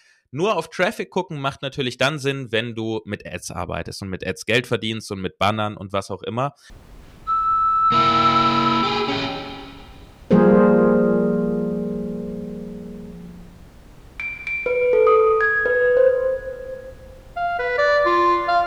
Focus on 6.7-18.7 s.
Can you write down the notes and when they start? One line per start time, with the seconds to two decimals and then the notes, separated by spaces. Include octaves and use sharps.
7.27 E6
7.92 A#3 E4
8.83 G4 G#4
9.08 C#4 G4
10.31 F3 G3 A#3 G#4 A#4 C5
14.20 D7
14.47 D7
14.66 B4
14.93 A4
15.07 D#6
15.41 G#6
15.66 B4
15.97 C5
17.36 F5
17.59 B4
17.78 D5
18.06 F4
18.48 F5